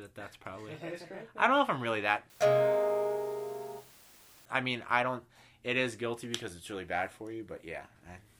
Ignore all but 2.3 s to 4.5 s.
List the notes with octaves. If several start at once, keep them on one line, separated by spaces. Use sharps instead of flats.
C3 G#3 A#3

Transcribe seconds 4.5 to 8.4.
I mean, I don't. It is guilty because it's really bad for you, but yeah, I